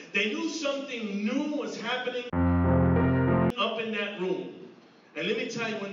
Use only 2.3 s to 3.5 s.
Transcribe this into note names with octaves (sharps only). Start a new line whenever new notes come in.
F2
C3 F3 G#3
C3 A#4
F3 A3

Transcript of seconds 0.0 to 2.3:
They knew something new was happening